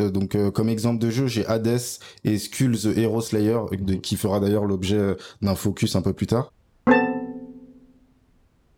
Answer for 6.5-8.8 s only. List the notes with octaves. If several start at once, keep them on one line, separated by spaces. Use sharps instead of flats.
B3 C4 A4 A5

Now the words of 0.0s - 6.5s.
donc comme exemple de jeu, j'ai Hades et Skull the Hero Slayer qui fera d'ailleurs l'objet d'un focus un peu plus tard.